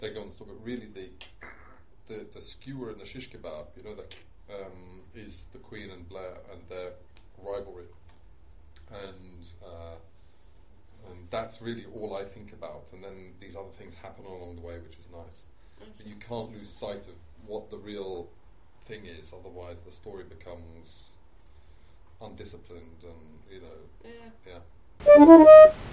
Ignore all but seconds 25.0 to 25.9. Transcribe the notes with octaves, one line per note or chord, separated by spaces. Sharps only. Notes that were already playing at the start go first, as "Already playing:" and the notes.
D5
D4
E4
D#4
D#5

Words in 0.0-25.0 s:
they go on the store. But really, the the, the skewer and the shish kebab, you know, that um, is the Queen and Blair and their rivalry, and uh, and that's really all I think about. And then these other things happen along the way, which is nice. But you can't lose sight of what the real thing is, otherwise the story becomes undisciplined and you know, Yeah, yeah,